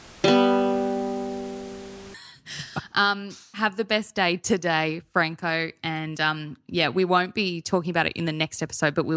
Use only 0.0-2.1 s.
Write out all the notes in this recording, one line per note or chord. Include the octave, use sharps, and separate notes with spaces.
G3 B3